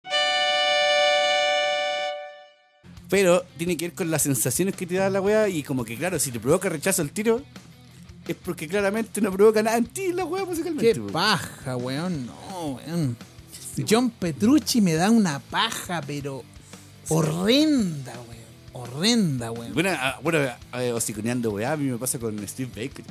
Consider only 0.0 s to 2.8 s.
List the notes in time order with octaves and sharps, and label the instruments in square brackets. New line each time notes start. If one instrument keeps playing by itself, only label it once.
[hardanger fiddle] D5 [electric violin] F#5